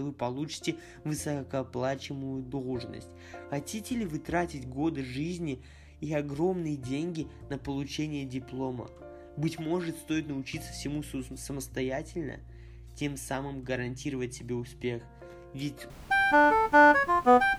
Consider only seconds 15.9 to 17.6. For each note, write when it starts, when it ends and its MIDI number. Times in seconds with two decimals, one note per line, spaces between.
16.11 16.31 79
16.32 16.50 62
16.51 16.66 69
16.73 16.91 62
16.94 17.03 73
17.08 17.19 65
17.26 17.37 59
17.41 17.53 79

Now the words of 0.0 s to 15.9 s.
вы получите высокооплачиваемую должность. Хотите ли вы тратить годы жизни и огромные деньги на получение диплома? Быть может, стоит научиться всему самостоятельно, тем самым гарантировать себе успех. Ведь